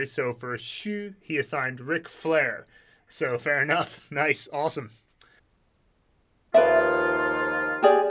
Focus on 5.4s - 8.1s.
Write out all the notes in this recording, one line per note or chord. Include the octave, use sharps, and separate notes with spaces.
D#2 F3 F4 B4 D5 E5
G4 G#4 D5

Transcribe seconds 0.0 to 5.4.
So for Xu, he assigned Ric Flair. So fair enough. Nice. Awesome.